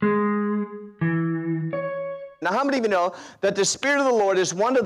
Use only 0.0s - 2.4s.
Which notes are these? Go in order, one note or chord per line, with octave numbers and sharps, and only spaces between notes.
G#3
E3
C#5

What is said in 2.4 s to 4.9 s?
Now, how many of you know that the Spirit of the Lord is one of